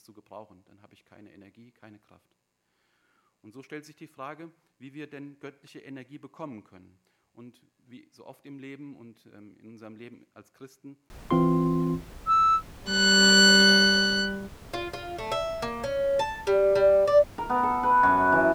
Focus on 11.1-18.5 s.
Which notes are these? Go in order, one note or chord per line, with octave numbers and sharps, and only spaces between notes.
E3 C4 F4 C6
E6
G3 F#6
F4
F4
A3
E5
A#3
C#4
A5
G3
G3
D5
A#4
B3
A4
B4
F#2
E3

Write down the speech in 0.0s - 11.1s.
zu gebrauchen. Dann habe ich keine Energie, keine Kraft. Und so stellt sich die Frage, wie wir denn göttliche Energie bekommen können. Und wie so oft im Leben und ähm, in unserem Leben als Christen